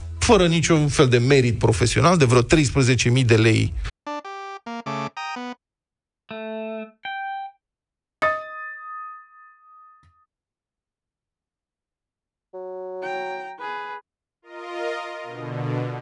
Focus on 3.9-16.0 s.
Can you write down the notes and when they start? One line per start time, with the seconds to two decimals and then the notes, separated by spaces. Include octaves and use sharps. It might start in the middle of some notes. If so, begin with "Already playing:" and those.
4.07 D4
4.25 G4
4.66 A#3
4.86 C#3 A3 D6
5.17 G5 A#5 D#6
5.36 B3
6.31 A3
7.05 G5
8.22 D#5 D#6 A6
12.54 F#3
13.02 G5 A#5
13.59 G#4 B4
14.42 F4 A#4 D#5
15.23 B2 D3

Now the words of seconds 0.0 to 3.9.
fără niciun fel de merit profesional, de vreo 13.000 de lei